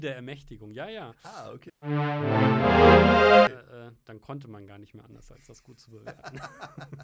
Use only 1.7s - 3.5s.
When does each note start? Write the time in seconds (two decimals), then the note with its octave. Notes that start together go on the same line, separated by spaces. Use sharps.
1.82 D3
2.18 A2 C3 A4
2.55 E2 G3 A#3 G#4 C5 F5
3.00 G#3 C5 D#5 F5 F6